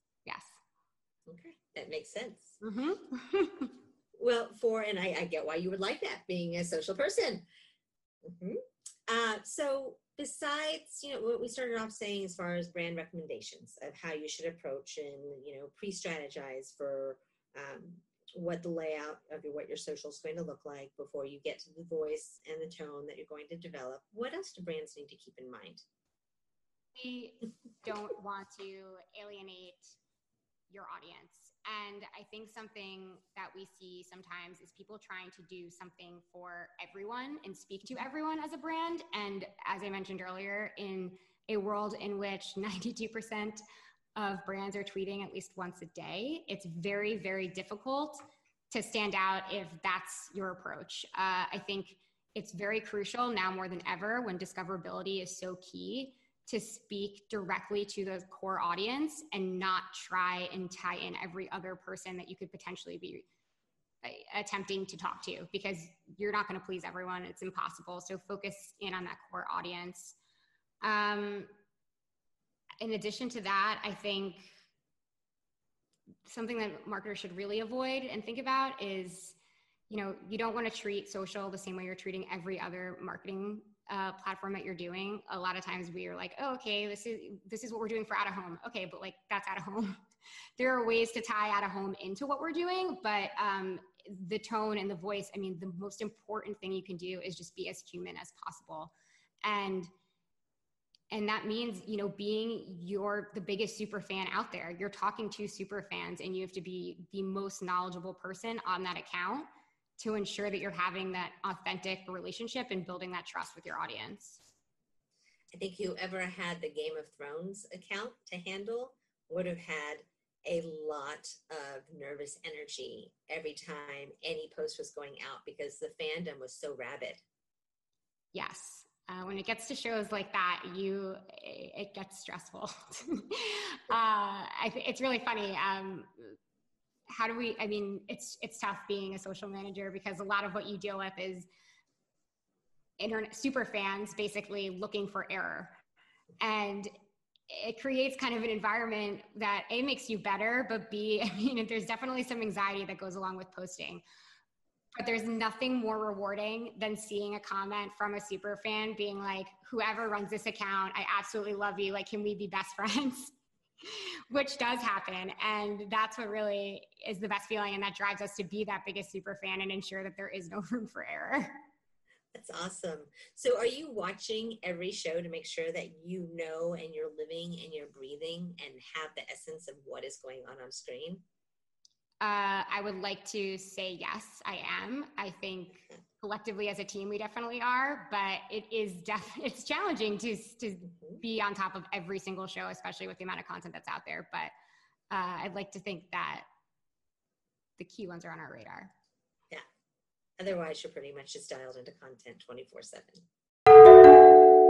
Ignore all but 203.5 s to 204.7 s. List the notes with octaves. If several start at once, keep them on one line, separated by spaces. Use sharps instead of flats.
A4 F#5
F#4 E5
D4 F#5